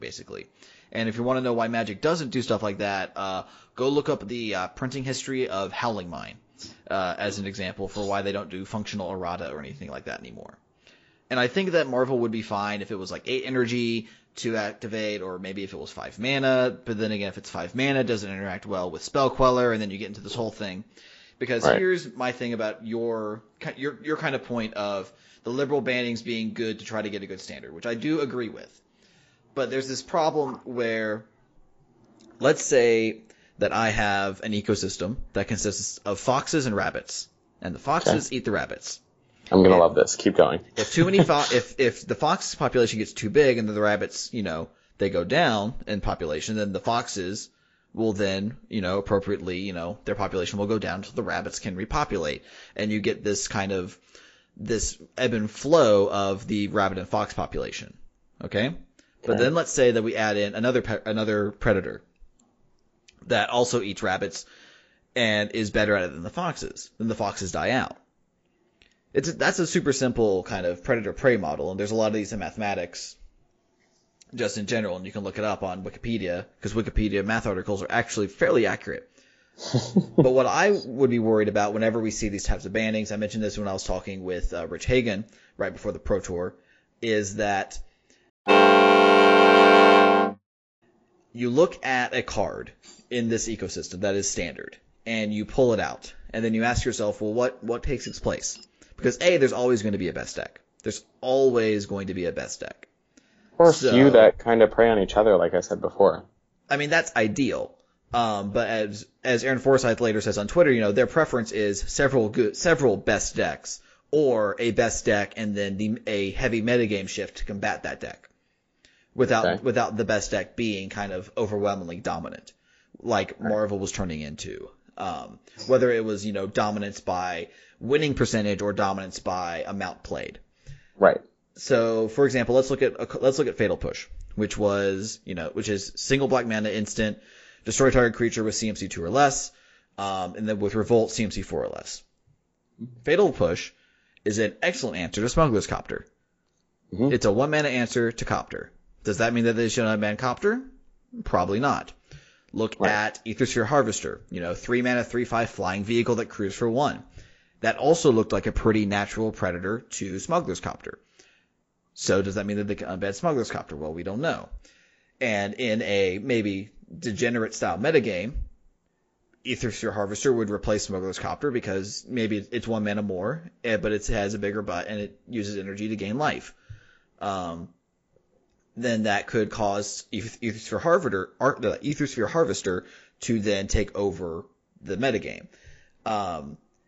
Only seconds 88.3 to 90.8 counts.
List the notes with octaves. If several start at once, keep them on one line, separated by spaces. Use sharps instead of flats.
G2 A3 C5 F5 G5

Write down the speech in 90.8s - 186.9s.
you look at a card in this ecosystem that is standard, and you pull it out, and then you ask yourself, well, what what takes its place? Because a, there's always going to be a best deck. There's always going to be a best deck. Or a So- few that kind of prey on each other, like I said before. I mean, that's ideal. Um, but as as Aaron Forsythe later says on Twitter, you know, their preference is several good, several best decks, or a best deck and then the, a heavy metagame shift to combat that deck, without Okay. without the best deck being kind of overwhelmingly dominant, like Marvel was turning into. Um, whether it was you know dominance by winning percentage or dominance by amount played. Right. So, for example, let's look at let's look at Fatal Push, which was you know which is single black mana instant, destroy target creature with CMC two or less, um, and then with Revolt CMC four or less. Fatal Push is an excellent answer to Smuggler's Copter. Mhm. It's a one mana answer to Copter. Does that mean that they should not ban Copter? Probably not. Look Right. at Aethersphere Harvester, you know, three mana, three five flying vehicle that cruise for one. That also looked like a pretty natural predator to Smuggler's Copter. So does that mean that they can unban Smuggler's Copter? Well, we don't know. And in a maybe degenerate style metagame, Aethersphere Harvester would replace Smuggler's Copter because maybe it's one mana more, eh, but it has a bigger butt and it uses energy to gain life. Um, then that could cause Aethersphere Harvester, the Harvester to then take over the metagame. Um,